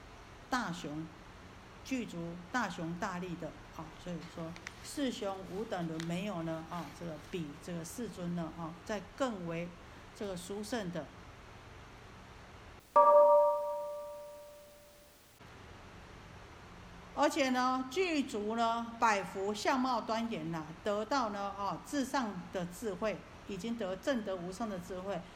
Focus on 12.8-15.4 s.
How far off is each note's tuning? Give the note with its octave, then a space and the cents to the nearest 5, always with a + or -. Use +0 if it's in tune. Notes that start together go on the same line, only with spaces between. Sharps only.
D5 +0 A#5 +15 D6 +0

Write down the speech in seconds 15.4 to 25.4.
而且呢具足呢百福相貌端严呐，得到呢啊至上的智慧，已经得正得无上的智慧。